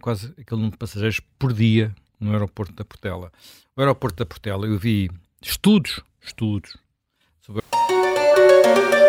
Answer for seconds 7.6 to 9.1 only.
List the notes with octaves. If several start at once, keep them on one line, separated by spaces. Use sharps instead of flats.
A#5
F#4
D5
D4
F#4
C#5
A#3
G4
D5